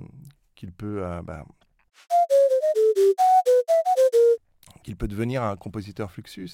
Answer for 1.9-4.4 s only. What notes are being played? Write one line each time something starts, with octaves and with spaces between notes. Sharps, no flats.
F5
C#5
C5
D#5
A4
G4
F#5
B4
E5
F#5
C5
A#4